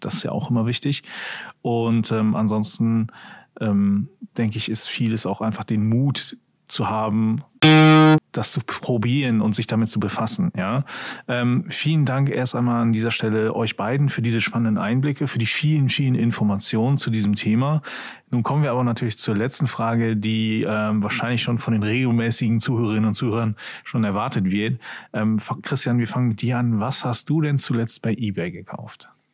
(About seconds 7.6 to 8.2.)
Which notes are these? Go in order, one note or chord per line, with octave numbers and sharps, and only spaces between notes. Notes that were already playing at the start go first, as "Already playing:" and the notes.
D#3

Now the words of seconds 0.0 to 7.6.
Das ist ja auch immer wichtig. Und ähm, ansonsten ähm, denke ich, ist vieles auch einfach den Mut zu haben,